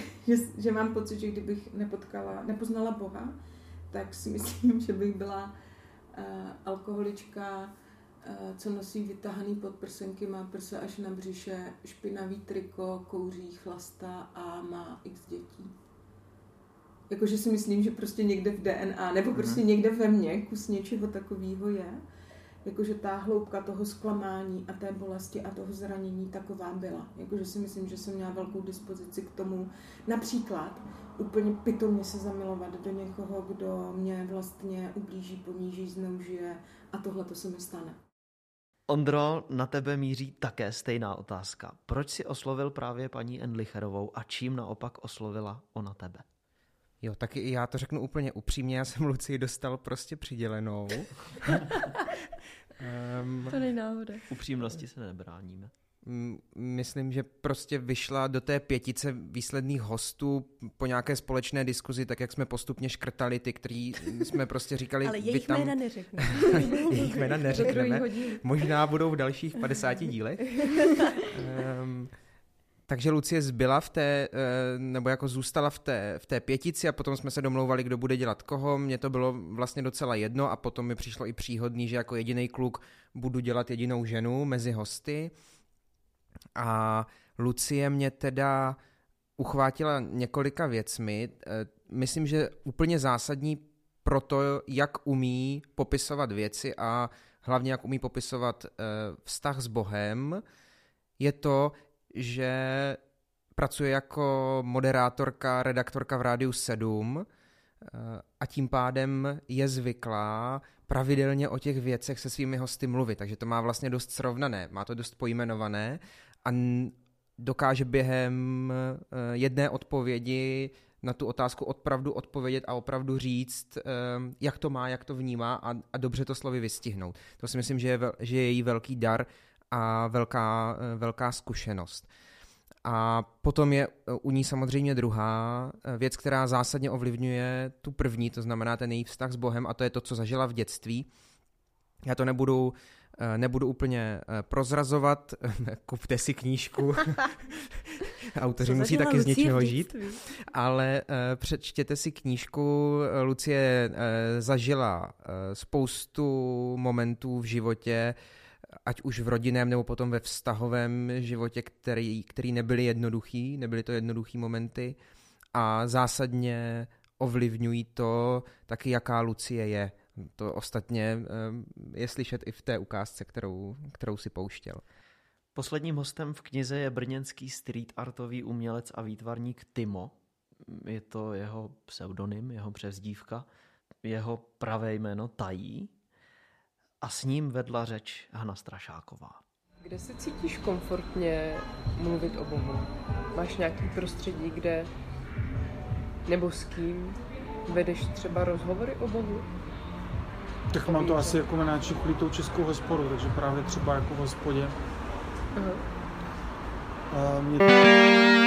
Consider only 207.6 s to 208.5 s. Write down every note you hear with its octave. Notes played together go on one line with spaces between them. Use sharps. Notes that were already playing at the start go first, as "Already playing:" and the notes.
Already playing: G3
B3
A#3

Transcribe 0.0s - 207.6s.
že, že mám pocit, že kdybych nepotkala, nepoznala Boha, tak si myslím, že bych byla uh, alkoholička, co nosí vytahaný podprsenky, má prsa až na břiše, špinavý triko, kouří, chlasta a má x dětí. Jakože si myslím, že prostě někde v DNA, nebo mhm. prostě někde ve mně kus něčeho takového je. Jakože ta hloubka toho zklamání a té bolesti a toho zranění taková byla. Jakože si myslím, že jsem měla velkou dispozici k tomu například úplně pitomně se zamilovat do někoho, kdo mě vlastně ublíží, poníží, zneužije a tohle to se mi stane. Ondro, na tebe míří také stejná otázka. Proč si oslovil právě paní Endlicherovou a čím naopak oslovila ona tebe? Jo, tak i já to řeknu úplně upřímně, já jsem Lucii dostal prostě přidělenou. um, to není náhoda. Upřímnosti se nebráníme myslím, že prostě vyšla do té pětice výsledných hostů po nějaké společné diskuzi, tak jak jsme postupně škrtali ty, který jsme prostě říkali... Ale jejich tam... jména neřekneme. jejich jména neřekneme. Možná budou v dalších 50 dílech. um, takže Lucie zbyla v té, eh, nebo jako zůstala v té, v té pětici a potom jsme se domlouvali, kdo bude dělat koho. Mně to bylo vlastně docela jedno a potom mi přišlo i příhodný, že jako jediný kluk budu dělat jedinou ženu mezi hosty. A Lucie mě teda uchvátila několika věcmi. Eh, myslím, že úplně zásadní pro to, jak umí popisovat věci a hlavně jak umí popisovat eh, vztah s Bohem, je to, že pracuje jako moderátorka, redaktorka v Rádiu 7 eh, a tím pádem je zvyklá pravidelně o těch věcech se svými hosty mluvit, takže to má vlastně dost srovnané, má to dost pojmenované a dokáže během eh, jedné odpovědi na tu otázku opravdu odpovědět a opravdu říct, eh, jak to má, jak to vnímá a, a dobře to slovy vystihnout. To si myslím, že je, že je její velký dar a velká, eh, velká zkušenost. A potom je u ní samozřejmě druhá věc, která zásadně ovlivňuje tu první, to znamená ten její vztah s Bohem a to je to, co zažila v dětství. Já to nebudu Eh, nebudu úplně eh, prozrazovat, kupte si knížku, autoři musí taky z něčeho žít, ale eh, přečtěte si knížku, Lucie zažila spoustu momentů v životě, ať už v rodinném nebo potom ve vztahovém životě, který, který nebyly jednoduchý, nebyly to jednoduchý momenty a zásadně ovlivňují to taky, jaká Lucie je to ostatně je slyšet i v té ukázce, kterou, kterou si pouštěl. Posledním hostem v knize je brněnský street artový umělec a výtvarník Timo. Je to jeho pseudonym, jeho přezdívka, jeho pravé jméno Tají a s ním vedla řeč Hana Strašáková. Kde se cítíš komfortně mluvit o Bohu? Máš nějaký prostředí, kde nebo s kým vedeš třeba rozhovory o Bohu? Tak mám to asi jako na tou českou hospodu, takže právě třeba jako v hospodě. Uh-huh. Mně